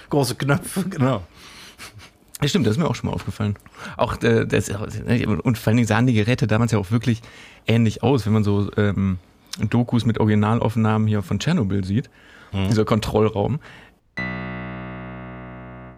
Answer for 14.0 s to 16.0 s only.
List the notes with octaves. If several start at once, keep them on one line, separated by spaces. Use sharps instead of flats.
B1 B6